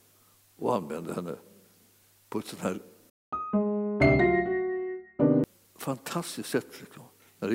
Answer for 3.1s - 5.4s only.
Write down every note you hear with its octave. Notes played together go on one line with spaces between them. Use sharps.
D#6
G#3
D1 C2 D4 E5 C7
F#3 F4 A#6
F#4
C3 D#3 B3 D4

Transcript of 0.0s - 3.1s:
och använde henne på ett sånt här